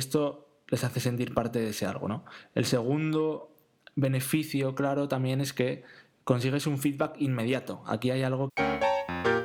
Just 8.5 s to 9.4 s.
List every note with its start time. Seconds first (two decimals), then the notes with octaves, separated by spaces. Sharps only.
8.57 D2 C#4 A#4 G5 C#7
8.81 C#5 G5 A5 A#5
9.08 F2
9.24 A#2 G4 A#4 D6 G6 A6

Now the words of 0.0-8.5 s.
esto les hace sentir parte de ese algo. ¿no? El segundo beneficio, claro, también es que consigues un feedback inmediato. Aquí hay algo